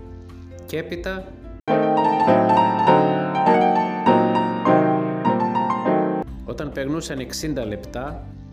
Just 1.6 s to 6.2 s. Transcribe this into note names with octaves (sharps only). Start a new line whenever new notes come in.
D#3 A3 C4 D#4 G5
G5
A#5
A5
G5
A5
A2 F#3 C4 D#4
A5
A#5
A5
D3 F#3 C4 D#4 A#5
G5
F#3 A#3 D#4 A5
F#5
G5
A5
A#2 F#3 C4 D#4 A#5
A#5
C3 D#3 F#3 C4 D#4 C6
A#2 G3 C4 A#5
A5
A#5
C6
D#3 F#3 A3 C4 D#4